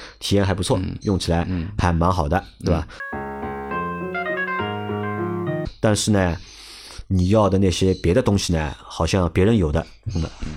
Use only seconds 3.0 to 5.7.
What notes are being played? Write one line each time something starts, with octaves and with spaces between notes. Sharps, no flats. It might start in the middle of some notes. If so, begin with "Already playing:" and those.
Already playing: C#5
C#2
C#2
F2 C5
F#3
F5
F#3 D#5
C#5
C5
G#2 A#4
G#2
C5
F3
D#3 D#5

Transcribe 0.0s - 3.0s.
体验还不错，用起来还蛮好的对吧？